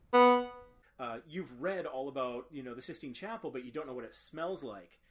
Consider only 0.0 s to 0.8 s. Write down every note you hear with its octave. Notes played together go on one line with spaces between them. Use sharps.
B3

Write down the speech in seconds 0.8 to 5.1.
uh, you've read all about you know the Sistine Chapel, but you don't know what it smells like.